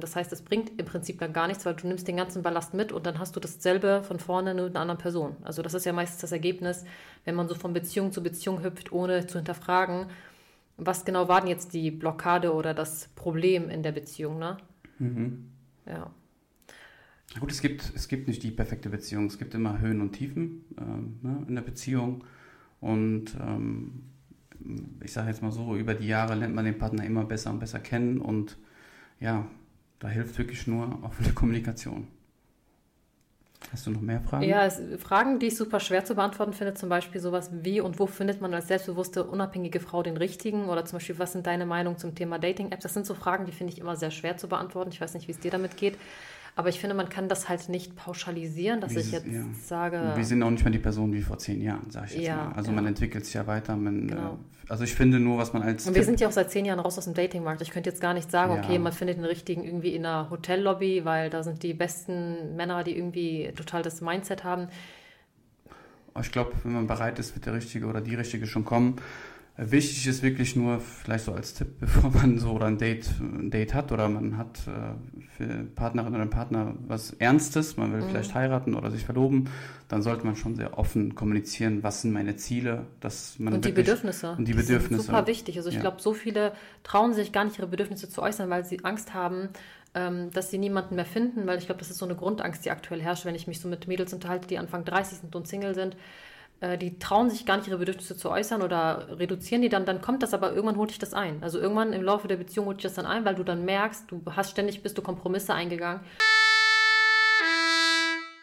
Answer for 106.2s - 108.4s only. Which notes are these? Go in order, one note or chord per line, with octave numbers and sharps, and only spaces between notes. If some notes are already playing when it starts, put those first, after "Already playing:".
Already playing: A4
E4